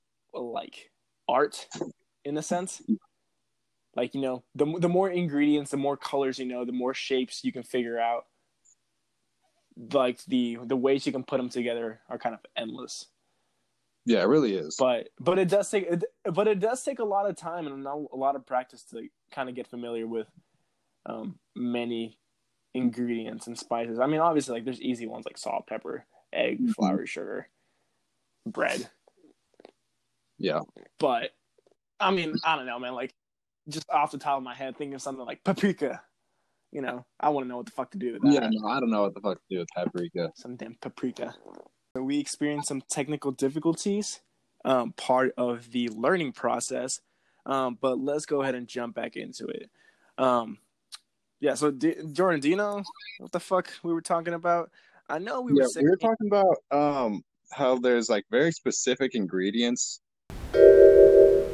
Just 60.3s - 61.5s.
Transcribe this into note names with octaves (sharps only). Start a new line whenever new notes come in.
F4 G4 A#4 B4 C#5 D#5